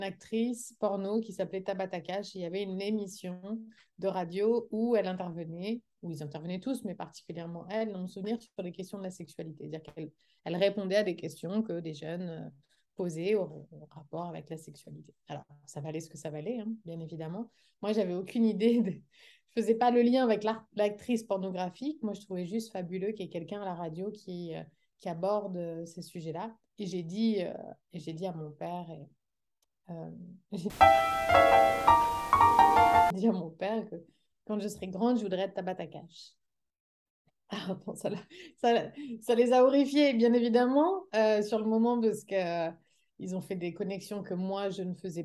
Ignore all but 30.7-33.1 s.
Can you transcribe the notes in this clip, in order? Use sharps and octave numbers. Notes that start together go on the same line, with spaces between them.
E5 G5
F5
C#5 E5
E5 G5
A#5 D6
C#6
A#5 D6
G5 A#5
F5 A5
F5 A5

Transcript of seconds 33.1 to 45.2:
dit à mon père que quand je serai grande, je voudrais être tabac à cash. Ah, bon, ça, les a horrifiés, bien évidemment, sur le moment, parce que ils ont fait des connexions que moi, je ne faisais